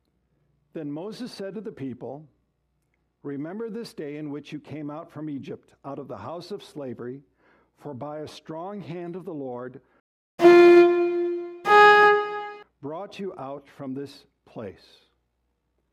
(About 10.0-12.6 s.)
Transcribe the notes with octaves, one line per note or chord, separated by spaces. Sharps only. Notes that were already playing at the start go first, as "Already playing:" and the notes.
F4
G#4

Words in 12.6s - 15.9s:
brought you out from this place.